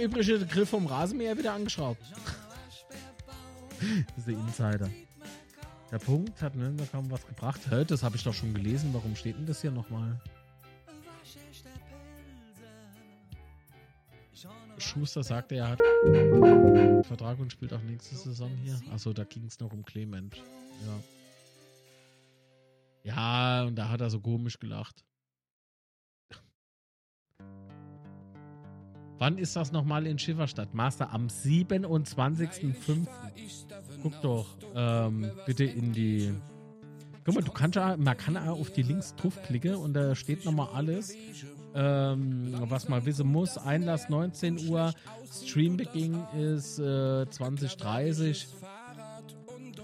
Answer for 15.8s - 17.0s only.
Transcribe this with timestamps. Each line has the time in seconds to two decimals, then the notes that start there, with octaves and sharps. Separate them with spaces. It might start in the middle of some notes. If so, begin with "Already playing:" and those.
Already playing: A#4
16.02 G#2 D#3 G3
16.32 A#2 G3 G4
16.42 F4
16.52 F4
16.63 G#2 G3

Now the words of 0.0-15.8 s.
Übrigen den Griff vom Rasenmäher wieder angeschraubt. das ist der Insider. Der Punkt hat da kaum was gebracht. Hä, das habe ich doch schon gelesen. Warum steht denn das hier nochmal? Schuster sagte, er hat